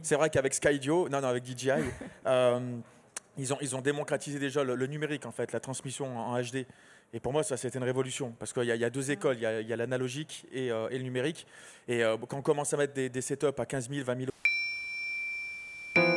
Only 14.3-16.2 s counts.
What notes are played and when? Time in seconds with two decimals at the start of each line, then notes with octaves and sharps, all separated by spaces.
14.45 D7
15.96 E3 F3 B3 D7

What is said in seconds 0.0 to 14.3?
C'est vrai qu'avec Skydio, non, non, avec DJI, euh, ils, ont, ils ont démocratisé déjà le, le numérique, en fait, la transmission en, en HD. Et pour moi, ça, c'était une révolution. Parce qu'il y, y a deux écoles. Il y a, l'analogique et, euh, et le numérique. Et euh, quand on commence à mettre des, des setups à 15 000, 20 000